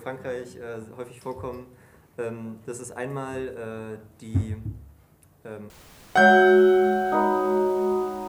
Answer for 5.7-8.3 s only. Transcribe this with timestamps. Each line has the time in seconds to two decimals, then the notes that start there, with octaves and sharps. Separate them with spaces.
6.16 F#3 G#3 F#4 E5 F#5 G6
7.12 D#4 B4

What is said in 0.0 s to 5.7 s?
Frankreich äh, häufig vorkommen. Ähm, das ist einmal äh, die ähm,